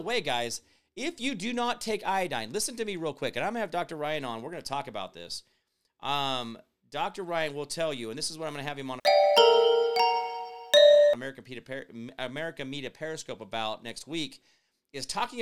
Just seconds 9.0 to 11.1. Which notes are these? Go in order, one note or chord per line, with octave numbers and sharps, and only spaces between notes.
D5 E5 F#5 G5
A4 A#4 A#5
F#5 A#5
D5 D#5